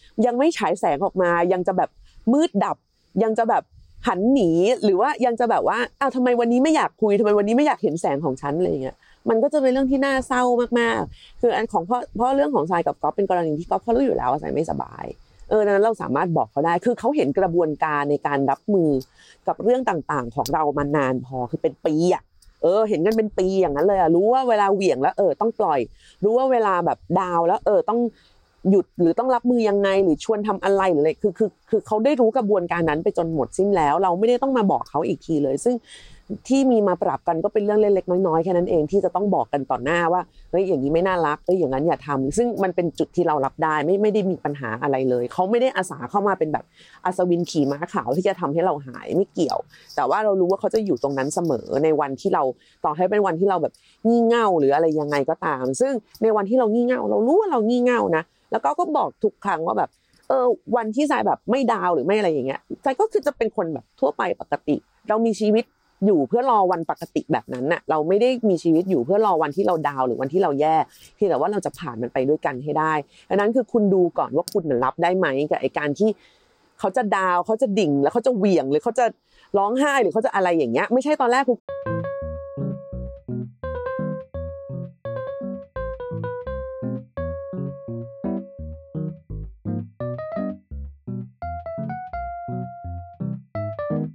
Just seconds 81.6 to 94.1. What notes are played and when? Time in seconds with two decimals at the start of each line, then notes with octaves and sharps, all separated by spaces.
81.69 C#5
81.86 A2 E3 C5
82.04 C#5
82.22 D#2
82.57 C#3 E3 G3
82.93 B1
83.29 B2 G#3
83.63 D#2 C5
83.75 B4
83.86 C5
83.99 D#3 G3 B3
84.34 E2 C#5
84.70 C3 F3
85.05 A#2 C#5
85.16 C5
85.27 C#5
85.41 G3 B3
85.76 A1 C5
86.00 B4
86.11 A2 E3
86.24 B4
86.47 C2 C5
86.82 B2 G#3 C4
87.17 E2 C#5
87.53 C#3 F#3
87.88 A#2
88.24 G3 B3 E4
88.59 D#2
88.95 D#3 F#3
89.30 G#1
89.65 G#2 F3 A#3
90.00 B2 D5
90.18 D#5
90.32 E5
90.36 G3 B3 D4 D#5
90.71 C#2
91.08 B2 G3
91.42 E2 F5
91.66 E5
91.78 C#3 F3 A3
91.89 F#5
92.13 B1 F5
92.49 B2 F#3
92.85 F2
93.20 C3 E3 G3
93.55 G#2 E5
93.79 D5
93.90 D#3 G#3 B3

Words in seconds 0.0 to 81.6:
ยังไม่ฉายแสงออกมา ยังจะแบบมืดดับยังจะแบบหันหนีหรือว่ายังจะแบบว่าอ้าวทำไมวันนี้ไม่อยากคุยทำไมวันนี้ไม่อยากเห็นแสงของฉันอะไรอย่างเงี้ยมันก็จะเป็นเรื่องที่น่าเศร้ามากๆ คืออันของเพราะเพราะเรื่องของทรายกับก๊อฟเป็นกรณีที่ก๊อฟเขารู้อยู่แล้วว่าทรายไม่สบายเออดังนั้นเราสามารถบอกเขาได้ คือเขาเห็นกระบวนการในการรับมือกับเรื่องต่างๆ ของเรามานานพอคือเป็นปีอะเออ เห็นกันเป็นปีอย่างนั้นเลยอะรู้ว่าเวลาเหวี่ยงแล้วเออต้องปล่อยรู้ว่าเวลาแบบดาวแล้ว เออต้องหยุดหรือต้องรับมือยังไงหรือชวนทำอะไรหรืออะไรคือคือคือเขาได้รู้กระบวนการนั้นไปจนหมดสิ้นแล้ว เราไม่ได้ต้องมาบอกเขาอีกทีเลย ซึ่งที่มีมาปรับกันก็เป็นเรื่องเล็กๆน้อยๆแค่นั้นเองที่จะต้องบอกกันต่อหน้าว่าเฮ้ยอย่างนี้ไม่น่ารักเฮ้ยอย่างนั้นอย่าทำซึ่งมันเป็นจุดที่เรารับได้ไม่ไม่ได้มีปัญหาอะไรเลย เขาไม่ได้อาสาเข้ามาเป็นแบบอัศวินขี่ม้าขาวที่จะทำให้เราหายไม่เกี่ยวแต่ว่าเรารู้ว่าเขาจะอยู่ตรงนั้นเสมอในวันที่เราต่อให้เป็นวันที่เราแบบงี่เง่าหรืออะไรยังไงก็ตาม ซึ่งในวันที่เรางี่เง่า เรารู้ว่าเรางี่เง่านะ แล้วก็ก็บอกทุกครั้งว่าแบบเออวันที่สายแบบไม่ดาวหรือไม่อะไรอย่างเงี้ยสายก็คือจะเป็นคนแบบทั่วไปปกติเรามีชีวิตอยู่เพื่อรอวันปกติแบบนั้นน่ะเราไม่ได้มีชีวิตอยู่เพื่อรอวันที่เราดาวหรือวันที่เราแย่เพียงแต่ว่าเราจะผ่านมันไปด้วยกันให้ได้ดังนั้นคือคุณดูก่อนว่าคุณรับได้ไหมกับไอการที่เขาจะดาวเขาจะดิ่ง แล้วเขาจะเหวี่ยงหรือเขาจะร้องไห้หรือเขาจะอะไรอย่างเงี้ย ไม่ใช่ตอนแรก